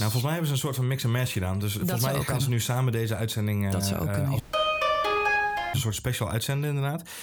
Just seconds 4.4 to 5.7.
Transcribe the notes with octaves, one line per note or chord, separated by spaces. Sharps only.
D#5
D5
G#4
G#5
F4